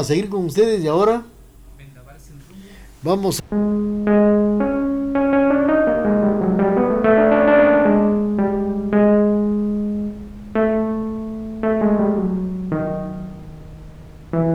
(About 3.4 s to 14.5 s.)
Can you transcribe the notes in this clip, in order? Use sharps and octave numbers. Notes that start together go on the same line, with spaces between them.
G#3
G#3
C#4
C#4
C#4
D4
D#4
A#3
G#3
G3
F#3
G3
B3
A3
A3
D4
D4
C#4
D4
A#3
G#3
G3
G#3
A3
A3
G#3
G3
F#3
D#3
E3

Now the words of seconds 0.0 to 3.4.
seguir con ustedes y ahora vamos